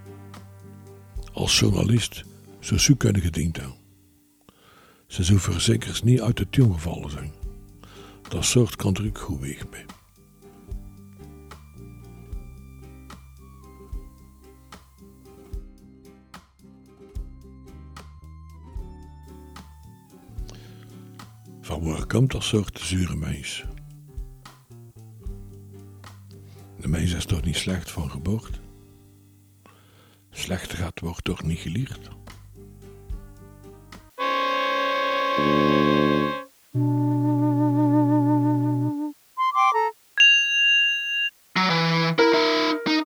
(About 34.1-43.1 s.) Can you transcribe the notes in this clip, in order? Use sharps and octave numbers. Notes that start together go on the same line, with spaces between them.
C#4 C5 C#5
D2
B2 D4
C6
G5 C6 D6
A4 A#5
G#6 F7
F#3
E3
E4 A#4
D#4 E5
D#4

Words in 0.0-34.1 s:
Als journalist zou ze kunnen gediend hebben. Ze zou verzekers niet uit de tuin gevallen zijn. Dat soort kan er ook goed weg mee. Van waar komt dat soort zure mens? De mens is toch niet slecht van geboorte? Slecht gaat wordt toch niet geleerd?